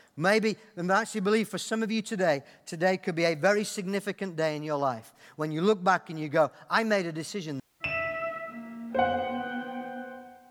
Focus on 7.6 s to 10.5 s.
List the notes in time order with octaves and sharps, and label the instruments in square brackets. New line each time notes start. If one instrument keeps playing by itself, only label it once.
[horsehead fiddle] E5 [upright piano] E7
[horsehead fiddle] A#3
[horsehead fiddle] B3 G5 [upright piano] C5 F#5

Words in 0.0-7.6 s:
Maybe, I actually believe for some of you today, today could be a very significant day in your life when you look back and you go, I made a decision